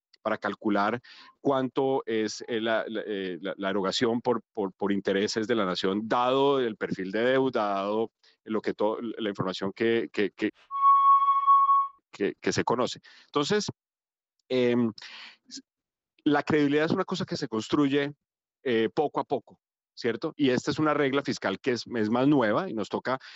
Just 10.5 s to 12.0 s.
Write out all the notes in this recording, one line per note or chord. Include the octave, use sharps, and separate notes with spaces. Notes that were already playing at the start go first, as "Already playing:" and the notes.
C#6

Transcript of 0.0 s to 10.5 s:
para calcular cuánto es eh, la, la, erogación por, intereses de la nación, dado el perfil de deuda, dado lo que la información que,